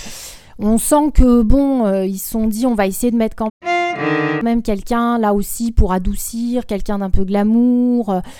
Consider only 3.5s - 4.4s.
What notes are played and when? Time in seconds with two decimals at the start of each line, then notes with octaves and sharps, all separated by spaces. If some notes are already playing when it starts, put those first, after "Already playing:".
3.63 F4 F5
3.96 D3 D#3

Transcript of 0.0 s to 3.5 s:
on sent que bon, euh, ils se sont dit on va essayer de mettre quand